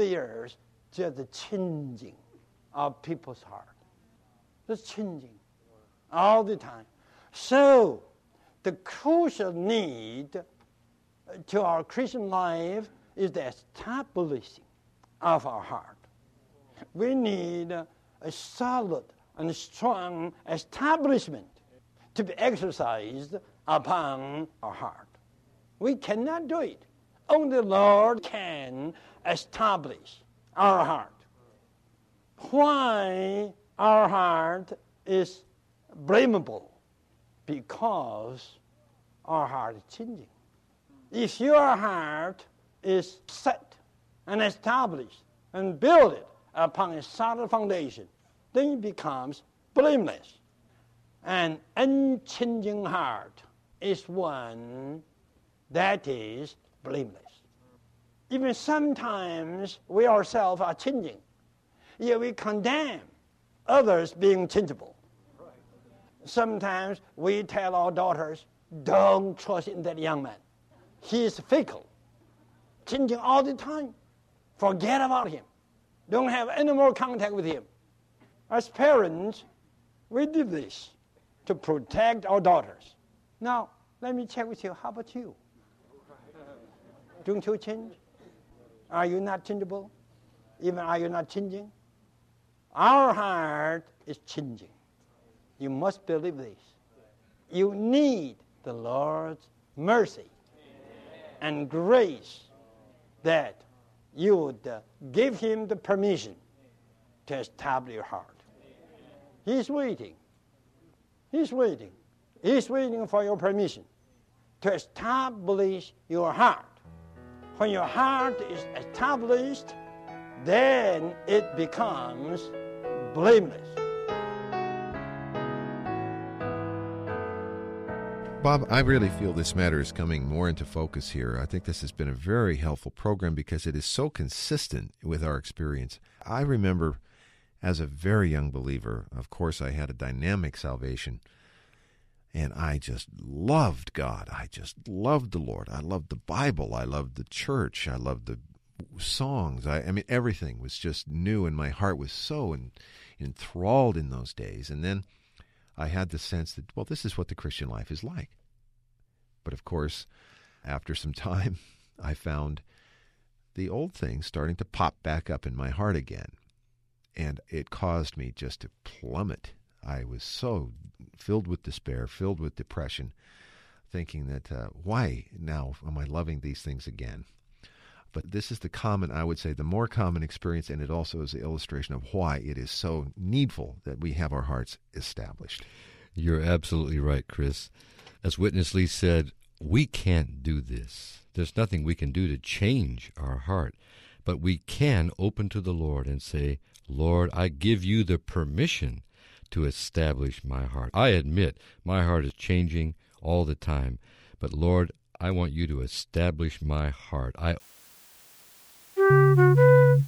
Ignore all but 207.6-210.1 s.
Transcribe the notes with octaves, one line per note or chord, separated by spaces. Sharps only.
G4
C#3
F#4
B4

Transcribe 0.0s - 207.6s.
years, just the changing of people's heart, just changing all the time. So, the crucial need uh, to our Christian life is the establishing, of our heart. We need uh, a solid and strong establishment to be exercised upon our heart. We cannot do it. Only the Lord can establish our heart. Why our heart is blamable? Because our heart is changing. If your heart is set and established and built upon a solid foundation, then it becomes blameless. An unchanging heart is one that is blameless. Even sometimes we ourselves are changing, yet we condemn others being changeable. Sometimes we tell our daughters, don't trust in that young man. He is fickle, changing all the time. Forget about him. Don't have any more contact with him. As parents, we did this to protect our daughters. Now, let me check with you. How about you? Don't you change? Are you not changeable? Even are you not changing? Our heart is changing. You must believe this. You need the Lord's mercy and grace that you would uh, give Him the permission to establish your heart. He's waiting. He's waiting. He's waiting for your permission to establish your heart. When your heart is established, then it becomes blameless. Bob, I really feel this matter is coming more into focus here. I think this has been a very helpful program because it is so consistent with our experience. I remember as a very young believer, of course, I had a dynamic salvation. And I just loved God. I just loved the Lord. I loved the Bible. I loved the church. I loved the songs. I, I mean, everything was just new, and my heart was so en, enthralled in those days. And then I had the sense that, well, this is what the Christian life is like. But of course, after some time, I found the old things starting to pop back up in my heart again and it caused me just to plummet. I was so filled with despair, filled with depression, thinking that uh, why now am I loving these things again? But this is the common, I would say, the more common experience, and it also is the illustration of why it is so needful that we have our hearts established. You're absolutely right, Chris. As Witness Lee said, we can't do this. There's nothing we can do to change our heart. But we can open to the Lord and say, Lord, I give you the permission to establish my heart. I admit my heart is changing all the time, but Lord, I want you to establish my heart. I